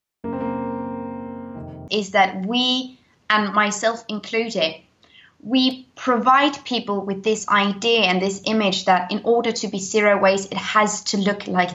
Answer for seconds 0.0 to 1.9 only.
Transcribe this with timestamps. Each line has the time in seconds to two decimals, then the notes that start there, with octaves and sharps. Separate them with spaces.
0.24 F#2 C#3 A#3
0.33 C4
0.41 A#3
1.55 F2 C3 D#3